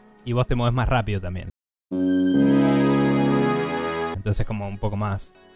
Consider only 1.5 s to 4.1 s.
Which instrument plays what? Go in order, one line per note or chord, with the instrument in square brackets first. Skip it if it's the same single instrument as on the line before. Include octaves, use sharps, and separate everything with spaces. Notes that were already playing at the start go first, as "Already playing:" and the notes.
[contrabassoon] F#2 [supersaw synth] G6
[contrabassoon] C#2 [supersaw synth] D#4 E4 G#4
[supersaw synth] E2 G#4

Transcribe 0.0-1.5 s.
Y vos te mueves más rápido también.